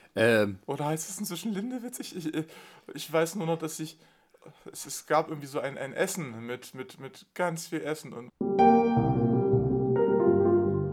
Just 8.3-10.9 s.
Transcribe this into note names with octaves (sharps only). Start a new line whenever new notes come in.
G3
A#3 G5
A#3
C2
A#2
G3
C2
G3
G3
A#4
G3
F4
G2
G4
G3 F4
G1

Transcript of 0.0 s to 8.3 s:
Ähm, Oder heißt es inzwischen Lindewitz? Ich, ich, ich weiß nur noch, dass ich. Es, es gab irgendwie so ein, ein Essen mit, mit, mit ganz viel Essen und,